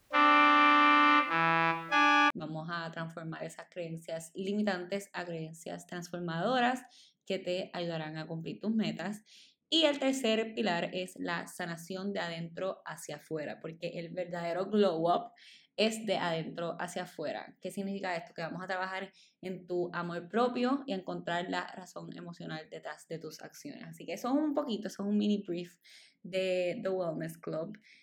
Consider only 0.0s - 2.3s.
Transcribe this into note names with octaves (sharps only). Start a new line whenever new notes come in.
C4 D4
E3
D4 G#5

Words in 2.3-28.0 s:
Vamos a transformar esas creencias limitantes a creencias transformadoras que te ayudarán a cumplir tus metas. Y el tercer pilar es la sanación de adentro hacia afuera, porque el verdadero glow up es de adentro hacia afuera. ¿Qué significa esto? Que vamos a trabajar en tu amor propio y encontrar la razón emocional detrás de tus acciones. Así que eso es un poquito, eso es un mini brief de The Wellness Club.